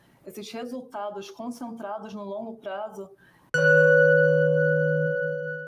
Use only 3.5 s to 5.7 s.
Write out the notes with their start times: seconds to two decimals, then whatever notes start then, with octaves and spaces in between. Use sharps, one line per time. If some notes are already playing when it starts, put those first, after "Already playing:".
3.54 D#3 B4 C#5 F#6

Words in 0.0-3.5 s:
esses resultados concentrados no longo prazo,